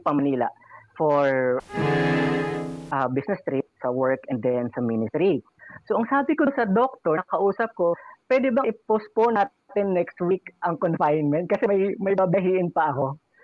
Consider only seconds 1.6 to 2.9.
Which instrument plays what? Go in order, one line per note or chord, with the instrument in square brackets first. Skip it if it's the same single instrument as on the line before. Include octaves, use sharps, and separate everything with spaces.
[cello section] D3 E3 C4 G#4 D#5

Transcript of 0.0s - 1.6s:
pa Manila for